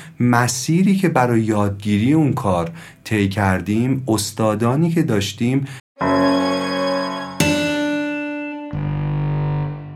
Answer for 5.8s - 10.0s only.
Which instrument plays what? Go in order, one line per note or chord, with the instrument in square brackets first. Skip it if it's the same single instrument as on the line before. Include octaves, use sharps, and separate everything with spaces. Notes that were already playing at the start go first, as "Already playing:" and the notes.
[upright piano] F#1 [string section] C#4 G#6
[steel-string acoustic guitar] D4
[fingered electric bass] G1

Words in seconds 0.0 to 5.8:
مسیری که برای یادگیری اون کار طی کردیم استادانی که داشتیم